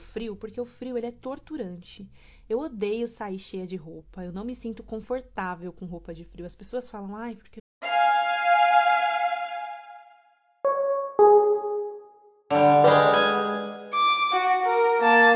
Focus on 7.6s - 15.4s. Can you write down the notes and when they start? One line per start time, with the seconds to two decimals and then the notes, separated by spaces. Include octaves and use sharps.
7.83 F5 G#5
10.65 C#5
11.19 G#4
12.50 D3 G3
12.84 G3 G#3 B4 F#5
13.14 G#5
13.93 D6
14.33 F#4
14.66 A#4
15.00 A#3 A5